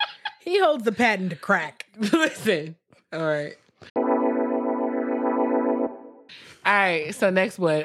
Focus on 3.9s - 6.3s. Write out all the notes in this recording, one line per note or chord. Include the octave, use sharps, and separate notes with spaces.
B3 C#4 E4 G4 A4 B4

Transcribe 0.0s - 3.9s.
he holds the patent to crack. Listen, all right,